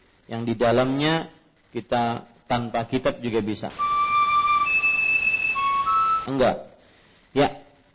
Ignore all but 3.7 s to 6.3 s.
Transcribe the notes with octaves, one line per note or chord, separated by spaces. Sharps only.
D6
E7
C#6
E6